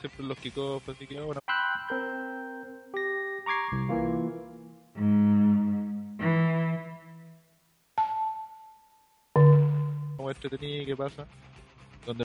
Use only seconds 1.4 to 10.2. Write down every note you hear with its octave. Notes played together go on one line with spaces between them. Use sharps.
G5 B5 C6 E6 F#6 G6
C4 A#4 G6
G4 A#6
A#5 C#6 D6 G#6 C7
C2
E3 A#3 F4
G#2
E3
A5
D3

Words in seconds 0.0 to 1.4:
siempre en los kickoffs, así que una